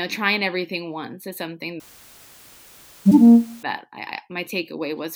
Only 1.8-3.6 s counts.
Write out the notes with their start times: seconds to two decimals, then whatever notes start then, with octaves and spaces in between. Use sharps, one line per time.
3.06 G3
3.12 D4
3.19 A#3